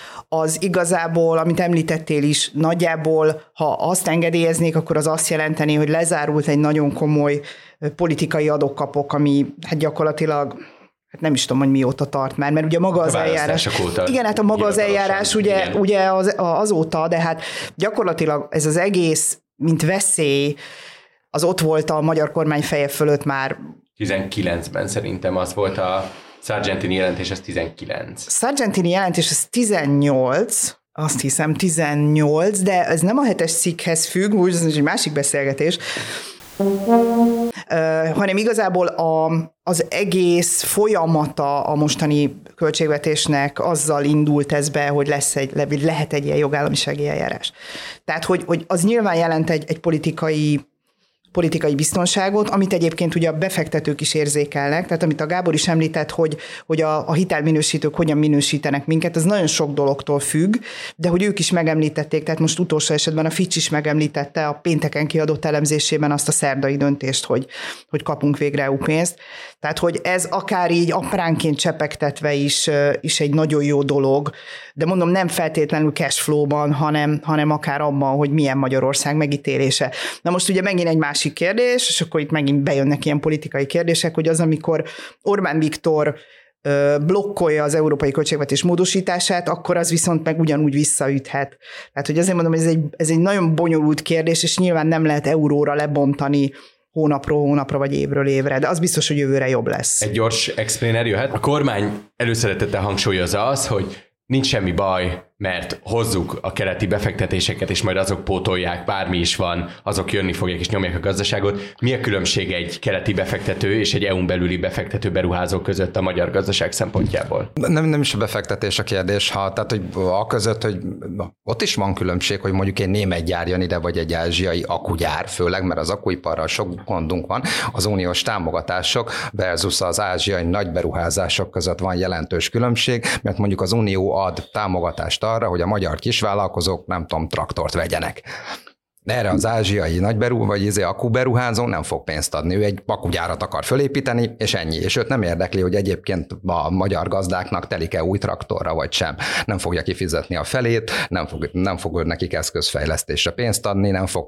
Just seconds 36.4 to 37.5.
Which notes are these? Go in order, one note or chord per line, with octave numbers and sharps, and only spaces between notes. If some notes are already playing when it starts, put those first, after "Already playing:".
G3
A#3
A#3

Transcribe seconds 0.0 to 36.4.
az igazából, amit említettél is, nagyjából, ha azt engedélyeznék, akkor az azt jelenteni, hogy lezárult egy nagyon komoly politikai adokkapok, ami hát gyakorlatilag hát nem is tudom, hogy mióta tart már, mert ugye maga az eljárás. Óta igen, hát a maga az eljárás ugye, igen. ugye az, azóta, de hát gyakorlatilag ez az egész, mint veszély, az ott volt a magyar kormány feje fölött már. 19-ben szerintem az volt a Sargentini jelentés, az 19. Sargentini jelentés, az 18, azt hiszem 18, de ez nem a hetes cikkhez függ, úgy ez egy másik beszélgetés,